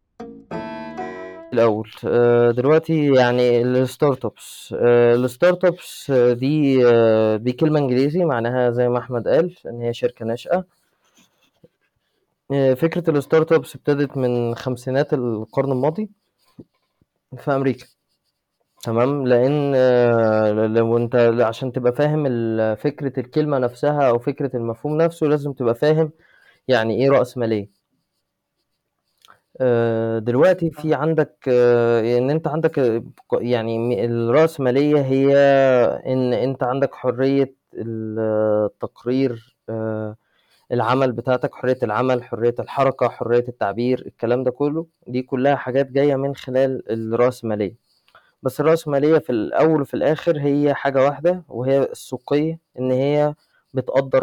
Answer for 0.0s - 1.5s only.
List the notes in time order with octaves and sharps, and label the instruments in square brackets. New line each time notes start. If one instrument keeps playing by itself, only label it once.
[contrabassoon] A1 [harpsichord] A#3
[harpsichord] A1 A2 [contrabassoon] D#2 [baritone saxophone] A3 [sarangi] E4
[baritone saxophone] F#2 [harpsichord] F#4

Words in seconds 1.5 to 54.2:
الأول. آه، دلوقتي يعني ال startups ال startups دي آه، دي كلمة إنجليزي معناها زي ما أحمد قال إن هي شركة ناشئة. آه، فكرة ال startups ابتدت من خمسينات القرن الماضي في أمريكا. تمام؟ آه، لو أنت عشان تبقى فاهم فكرة الكلمة نفسها أو فكرة المفهوم نفسه لازم تبقى فاهم يعني إيه رأسمالية. دلوقتي في عندك آه، إن أنت عندك آه، يعني الرأسمالية هي إن أنت عندك حرية التقرير آه، العمل بتاعتك حرية العمل حرية الحركة حرية التعبير الكلام ده كله. دي كلها حاجات جاية من خلال الرأسمالية بس الرأسمالية في الأول وفي الآخر هي حاجة واحدة وهي السوقية إن هي بتقدر